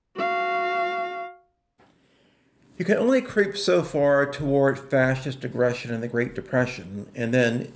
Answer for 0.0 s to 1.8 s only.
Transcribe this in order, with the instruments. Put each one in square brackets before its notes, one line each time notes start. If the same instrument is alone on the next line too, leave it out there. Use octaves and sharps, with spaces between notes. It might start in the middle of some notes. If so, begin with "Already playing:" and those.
[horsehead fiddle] F#4 F5